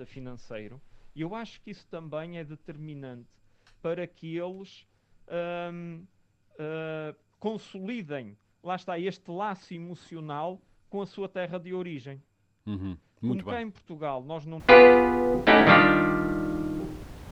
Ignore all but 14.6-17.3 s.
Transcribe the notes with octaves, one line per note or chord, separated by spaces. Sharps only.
B3 F4 G4 G#4 B4
A3 C#4 D#4 E4 G4 F#5
D#3 G3 D4 F4 G4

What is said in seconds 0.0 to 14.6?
financeiro, eu acho que isso também é determinante para que eles hum, uh, consolidem, lá está, este laço emocional com a sua terra de origem. Uhum. Muito Como cá em Portugal nós não